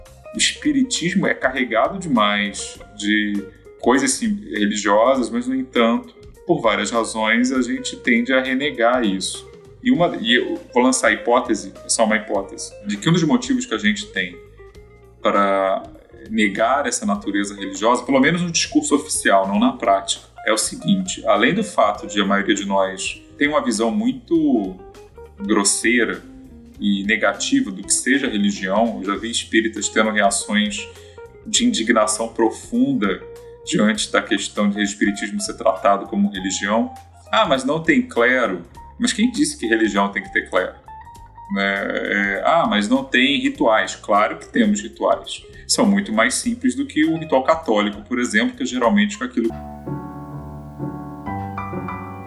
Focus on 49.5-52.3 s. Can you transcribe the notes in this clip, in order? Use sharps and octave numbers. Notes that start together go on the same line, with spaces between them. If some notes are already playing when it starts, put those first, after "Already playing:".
Already playing: D2 F#5 A5
D3 F#3 C#4
D2
D3 F#3 C#4
G2 G5 B5
B5 D6
F#3 C#4
B5 D6